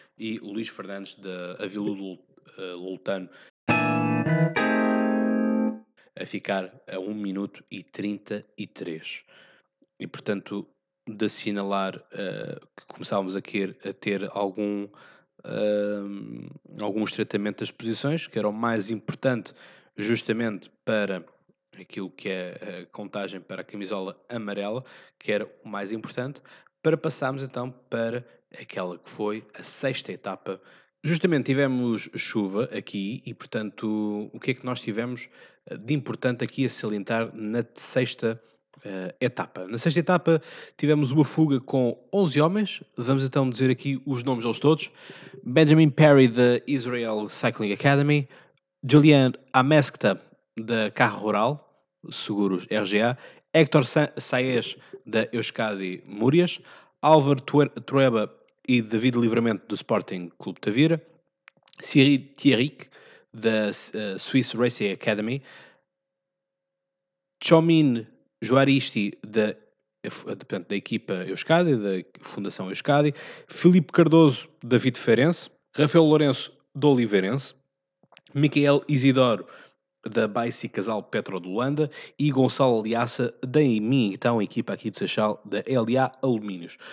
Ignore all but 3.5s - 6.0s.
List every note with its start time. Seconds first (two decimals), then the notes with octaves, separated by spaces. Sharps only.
3.69 A#2 E3 A3 D4 E5 G#5
4.26 D#3 E3 B4
4.56 A3 C4 D#4 G4 G#4 A#4